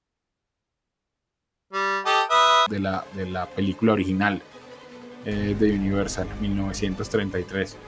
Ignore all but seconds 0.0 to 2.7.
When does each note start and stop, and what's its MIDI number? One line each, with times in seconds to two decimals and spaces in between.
1.73 1.98 55
2.05 2.21 67
2.05 2.21 69
2.05 2.21 75
2.30 2.64 71
2.30 2.64 76
2.30 2.64 87